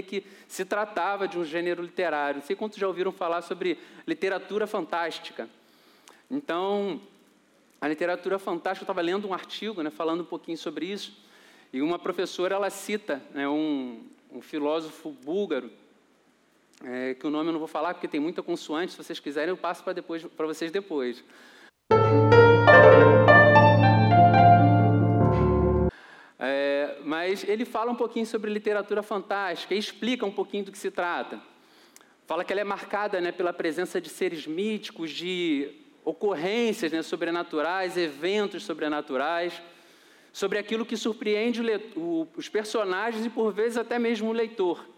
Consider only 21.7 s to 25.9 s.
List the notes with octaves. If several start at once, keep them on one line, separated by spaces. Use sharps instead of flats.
A2 A4
D4
A3 A#4
F3
D5
A2 C5
A4
D4 A#4
C5
A3
D5
F3
A2 A5
D4
G5
A3
F5
F3
G5
A2 F5
D4
A3
F3
D2
D2
F3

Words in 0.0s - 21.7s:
que se tratava de um gênero literário. Não sei quantos já ouviram falar sobre literatura fantástica. Então, a literatura fantástica, eu estava lendo um artigo né, falando um pouquinho sobre isso, e uma professora ela cita né, um, um filósofo búlgaro, é, que o nome eu não vou falar porque tem muita consoante, se vocês quiserem eu passo para vocês depois.